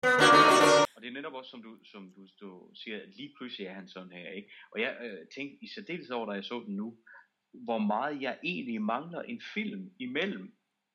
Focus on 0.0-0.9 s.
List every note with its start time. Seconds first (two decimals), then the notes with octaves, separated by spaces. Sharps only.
0.03 B3
0.19 A#3 D4 F#4
0.32 A3 D#4
0.48 D4 F#4
0.60 D4 A#4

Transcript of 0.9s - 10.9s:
og det er netop også, som du, som du, du siger, at lige pludselig er han sådan her, ikke? Og jeg øh, tænkte i særdeleshed over, da jeg så den nu, hvor meget jeg egentlig mangler en film imellem